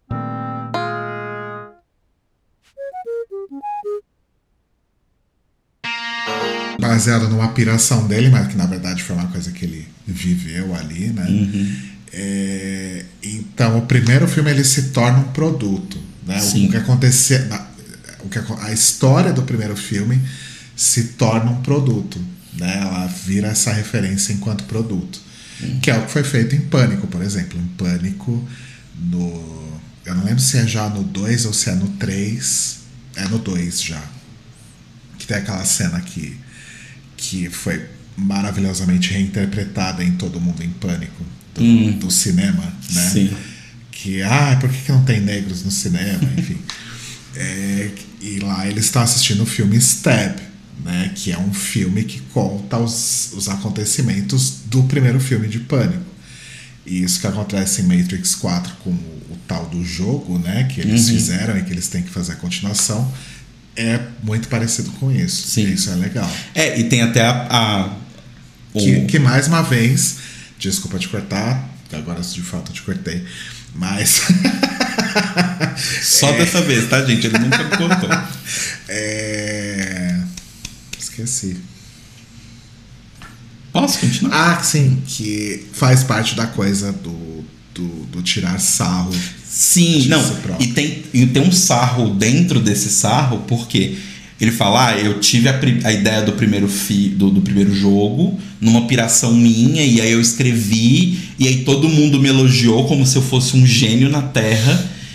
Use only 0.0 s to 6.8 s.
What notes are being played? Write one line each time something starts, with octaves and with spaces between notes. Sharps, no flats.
G2 A#2 D#3 G3 A3 C4
G#3 F4 G#4
C#5
F#5
A#4
G4
C#4
G#5
G#4
A#3 A#5
A2 D3 D4
A#2 D#3 G#3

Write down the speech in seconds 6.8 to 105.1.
Baseado numa piração dele, mas que na verdade foi uma coisa que ele viveu ali, né? É, então, o primeiro filme ele se torna um produto, né? Sim. O que acontecer, na- o que acon- a história do primeiro filme se torna um produto, né? Ela vira essa referência enquanto produto, que é o que foi feito em Pânico, por exemplo. Em Pânico, no eu não lembro se é já no 2 ou se é no 3. É no 2 já que tem aquela cena que, que foi maravilhosamente reinterpretada em Todo Mundo em Pânico do, do cinema, né? Sim. Que, ah, por que, que não tem negros no cinema? Enfim. É, e lá eles estão assistindo o filme Stab, né? Que é um filme que conta os, os acontecimentos do primeiro filme de Pânico. E isso que acontece em Matrix 4 com o, o tal do jogo, né? Que eles fizeram e que eles têm que fazer a continuação. É muito parecido com isso. Sim. Isso é legal. É, e tem até a. a- o- Que, que mais uma vez, desculpa te cortar, agora de fato eu te cortei, mas Só dessa vez, tá, gente? Ele nunca me cortou. é, esqueci. Posso continuar? Ah, sim, que faz parte da coisa do, do, do tirar sarro. Sim, não. próprio. E tem, e tem um sarro dentro desse sarro, porque ele fala: ah, eu tive a, a ideia do primeiro, fi, do, do primeiro jogo numa piração minha, e aí eu escrevi, e aí todo mundo me elogiou como se eu fosse um gênio na Terra.